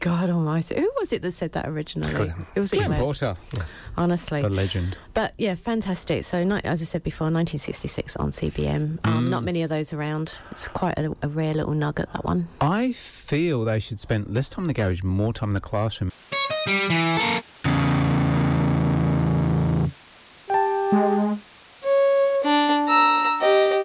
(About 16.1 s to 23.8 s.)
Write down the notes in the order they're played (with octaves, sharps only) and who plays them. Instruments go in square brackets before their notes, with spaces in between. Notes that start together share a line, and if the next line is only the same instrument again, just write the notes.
[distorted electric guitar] C#5
D#5
G3
E3
A#3 A4
[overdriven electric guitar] E2 C#3
[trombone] G4 [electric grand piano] G5 A5
[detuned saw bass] G#3
[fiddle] C#5
D4
A#5 E6
G4 D#5